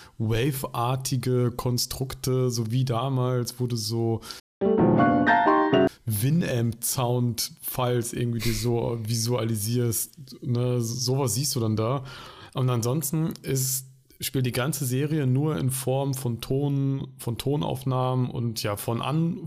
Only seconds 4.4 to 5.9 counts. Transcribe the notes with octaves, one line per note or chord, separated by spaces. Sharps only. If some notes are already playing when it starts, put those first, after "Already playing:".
G3 A3
B1 E2 G#2 B2 D#3 F3
F#1 B3 D4 F5 C#6 F#6
F5 A5 A#5 G6 A6 A#6
D#4 G4 A#5 C6 C#6
G2 C#3 F#4 E5 F7